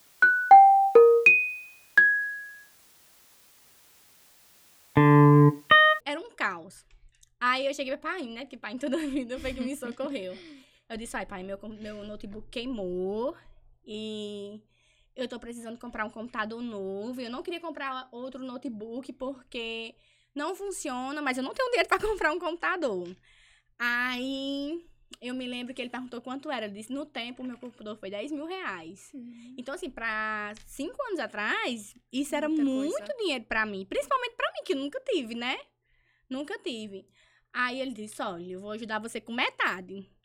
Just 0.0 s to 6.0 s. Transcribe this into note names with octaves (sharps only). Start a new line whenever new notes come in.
F#6
G5
A#4
D#7
G#6
D3
D#5